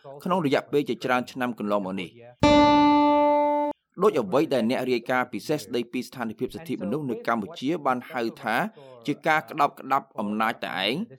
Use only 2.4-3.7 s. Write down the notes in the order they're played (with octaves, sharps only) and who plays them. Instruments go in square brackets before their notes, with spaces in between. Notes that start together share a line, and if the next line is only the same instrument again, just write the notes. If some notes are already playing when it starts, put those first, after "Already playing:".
[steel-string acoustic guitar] D4